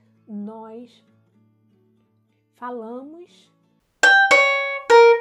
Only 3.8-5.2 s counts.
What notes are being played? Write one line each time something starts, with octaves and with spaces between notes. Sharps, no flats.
G5
C#5
A#4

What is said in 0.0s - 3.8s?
nós falamos